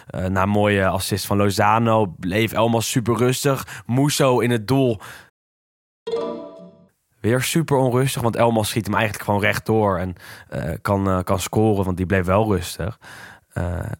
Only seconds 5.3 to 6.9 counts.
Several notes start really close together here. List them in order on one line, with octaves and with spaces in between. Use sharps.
A#4 F5 D4 E4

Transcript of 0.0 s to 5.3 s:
Na mooie assist van Lozano bleef Elmas super rustig. Musso in het doel